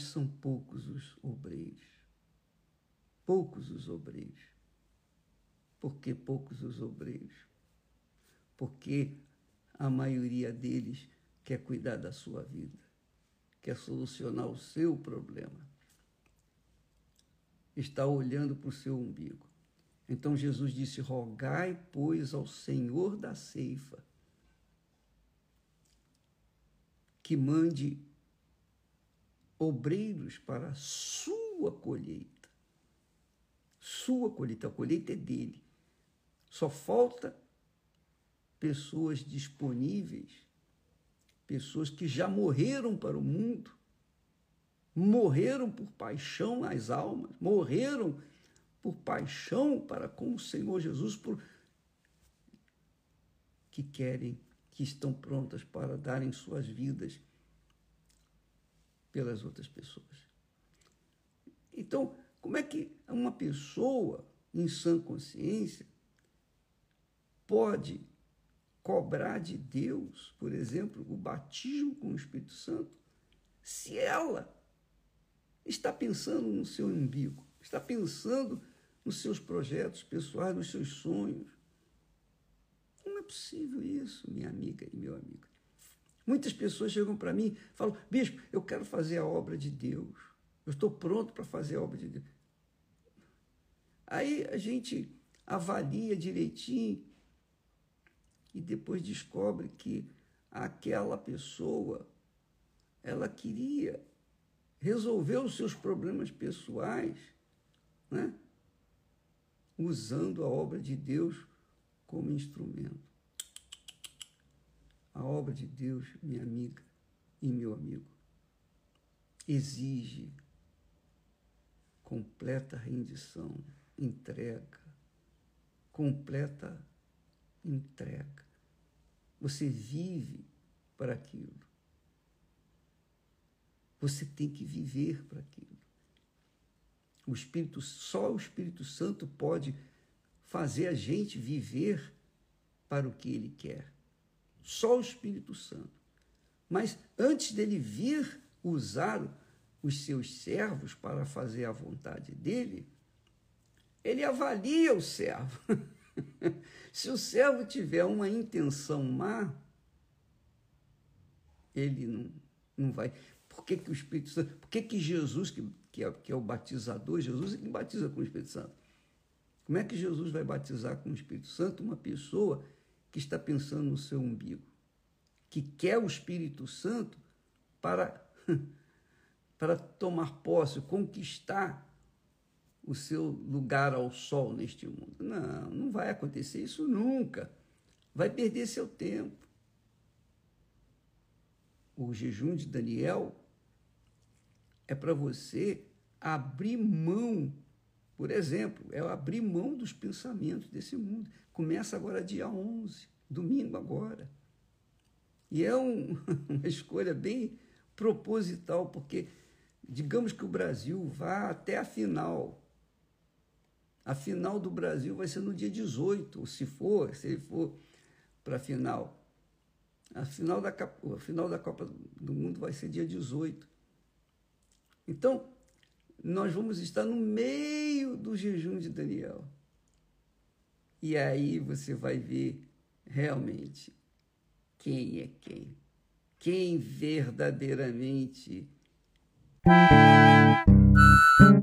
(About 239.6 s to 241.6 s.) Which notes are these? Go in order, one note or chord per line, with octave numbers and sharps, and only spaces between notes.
F3 E4 G5
A2 D3
C2 G2
E6 F#6
C#3 G3 G#3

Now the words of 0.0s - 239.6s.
são poucos os obreiros. Poucos os obreiros. Por que poucos os obreiros? Porque a maioria deles quer cuidar da sua vida, quer solucionar o seu problema está olhando para o seu umbigo. Então Jesus disse: Rogai, pois, ao Senhor da ceifa que mande obreiros para a sua colheita. Sua colheita, a colheita é dele. Só falta pessoas disponíveis, pessoas que já morreram para o mundo morreram por paixão nas almas, morreram por paixão para com o Senhor Jesus, por que querem, que estão prontas para darem suas vidas pelas outras pessoas. Então, como é que uma pessoa em sã consciência pode cobrar de Deus, por exemplo, o batismo com o Espírito Santo, se ela está pensando no seu umbigo, está pensando nos seus projetos pessoais, nos seus sonhos. Não é possível isso, minha amiga e meu amigo. Muitas pessoas chegam para mim e falam: Bispo, eu quero fazer a obra de Deus. Eu estou pronto para fazer a obra de Deus. Aí a gente avalia direitinho e depois descobre que aquela pessoa ela queria resolver os seus problemas pessoais, né? usando a obra de Deus como instrumento. A obra de Deus, minha amiga e meu amigo, exige completa rendição, entrega, completa entrega. Você vive para aquilo. Você tem que viver para aquilo. O Espírito, só o Espírito Santo pode fazer a gente viver para o que ele quer. Só o Espírito Santo. Mas antes dele vir usar os seus servos para fazer a vontade dele, ele avalia o servo. Se o servo tiver uma intenção má, ele não, não vai. Por que, que o Espírito Santo. Por que, que Jesus, que, que, é, que é o batizador, Jesus é quem batiza com o Espírito Santo? Como é que Jesus vai batizar com o Espírito Santo uma pessoa que está pensando no seu umbigo? Que quer o Espírito Santo para, para tomar posse, conquistar o seu lugar ao sol neste mundo. Não, não vai acontecer isso nunca. Vai perder seu tempo. O jejum de Daniel é para você abrir mão, por exemplo, é abrir mão dos pensamentos desse mundo. Começa agora dia 11, domingo agora. E é um, uma escolha bem proposital, porque digamos que o Brasil vá até a final a final do Brasil vai ser no dia 18, se for, se ele for para a final. A final, da, a final da Copa do Mundo vai ser dia 18. Então, nós vamos estar no meio do jejum de Daniel. E aí você vai ver realmente quem é quem. Quem verdadeiramente